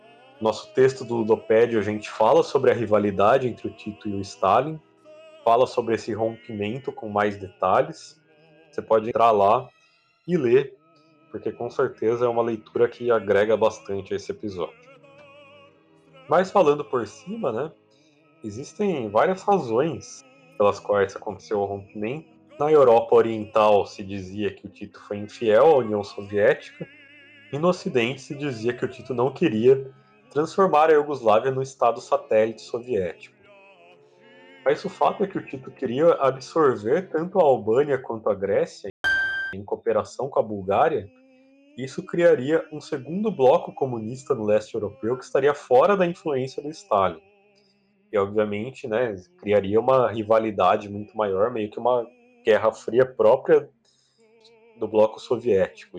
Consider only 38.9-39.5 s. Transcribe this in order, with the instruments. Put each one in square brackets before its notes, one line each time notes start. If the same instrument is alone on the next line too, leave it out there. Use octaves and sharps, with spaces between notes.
[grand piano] G6